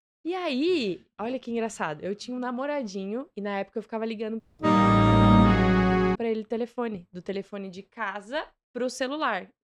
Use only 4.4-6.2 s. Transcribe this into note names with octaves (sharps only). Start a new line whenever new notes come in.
A1 G3 A#3 D#4
F#3 F#4 G#4